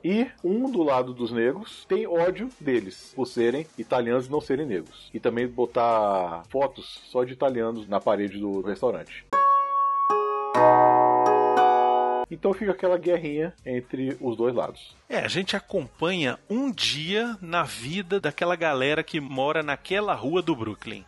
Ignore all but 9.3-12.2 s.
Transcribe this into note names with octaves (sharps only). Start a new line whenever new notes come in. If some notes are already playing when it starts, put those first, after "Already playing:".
C#5
G#4
B2 D#4
G#4
G#4 F#5 D6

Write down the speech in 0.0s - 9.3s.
E um do lado dos negros tem ódio deles por serem italianos e não serem negros. E também botar fotos só de italianos na parede do restaurante.